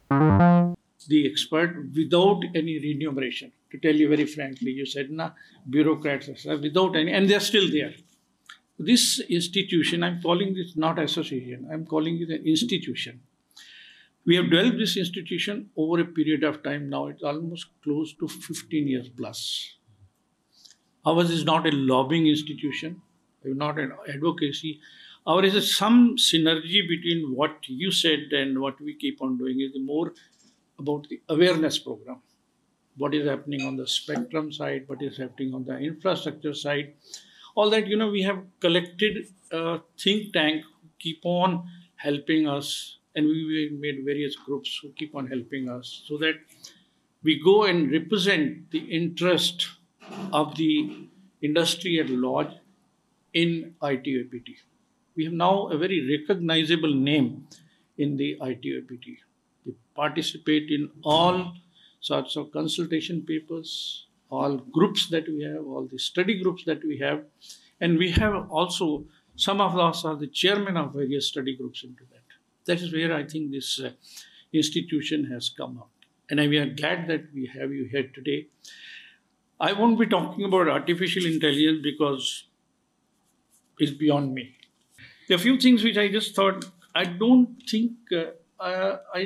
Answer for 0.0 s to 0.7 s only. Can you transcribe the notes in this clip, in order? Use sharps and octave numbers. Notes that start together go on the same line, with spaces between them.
C#3
D#3
G2
F3